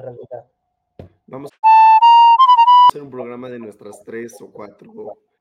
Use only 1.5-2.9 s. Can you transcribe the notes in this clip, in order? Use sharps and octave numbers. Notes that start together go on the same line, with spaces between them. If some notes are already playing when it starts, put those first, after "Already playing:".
A5
A#5
C6
B5
A#5
B5